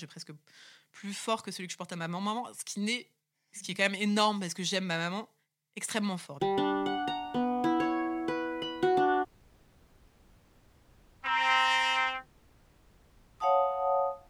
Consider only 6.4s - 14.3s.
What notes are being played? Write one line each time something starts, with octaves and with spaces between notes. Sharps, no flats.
G3
D4
F#5
A#5
B3
E4
C#5
B4
B5
F#4
D4
C4 A#5
C#5 F5 F#5 A5 D#6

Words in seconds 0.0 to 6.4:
est presque plus fort que celui que je porte à ma maman. ce qui, n'est, ce qui est quand même énorme parce que j'aime ma maman extrêmement fort.